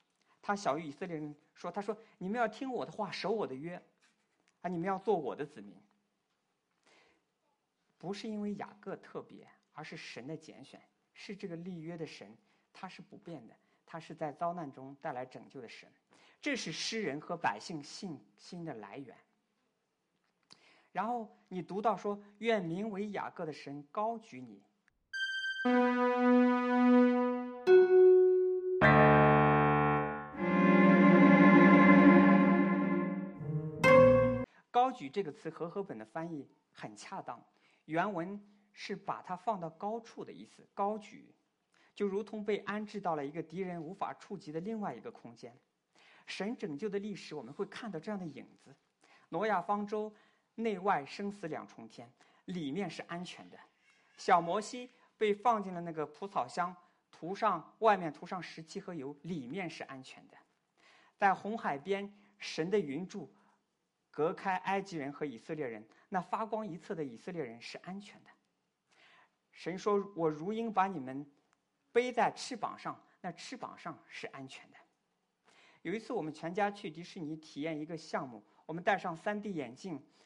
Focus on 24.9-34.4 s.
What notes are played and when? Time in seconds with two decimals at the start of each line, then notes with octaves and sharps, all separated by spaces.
25.13 G6
25.65 B3
27.67 F#4
28.81 D2 D#5 G6 A6 B6
30.35 F3 G3 A#3 C#4 D4 F4
33.37 D3 D#3
33.84 A#1 B3 C5 C#5